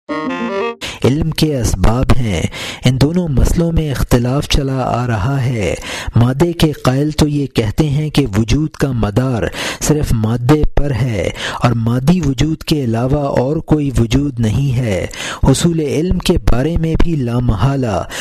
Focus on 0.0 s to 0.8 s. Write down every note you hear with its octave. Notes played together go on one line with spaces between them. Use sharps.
D#3 D4
C4
F3
A#3
G3
G4
A#3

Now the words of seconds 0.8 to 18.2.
علم کے اسباب ہیں؟ ان دونوں مسئلوں میں اختلاف چلا آ رہا ہے۔ مادے کے قائل تو یہ کہتے ہیں کہ وجود کا مدار صرف مادے پر ہے اور مادی وجود کے علاوہ اور کوئی وجود نہیں ہے۔ حصول علم کے بارے میں بھی لامحالہ